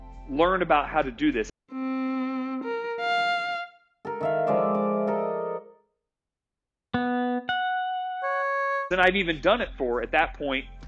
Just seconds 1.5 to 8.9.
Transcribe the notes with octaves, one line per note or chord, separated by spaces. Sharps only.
C4
A#4
F5
A4 A#4
D#3 E5 F5
F3 G#3 D5 E5
D6
A4 A#4 D#5
B3
F#5
C#5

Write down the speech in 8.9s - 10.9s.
And I've even done it for, at that point,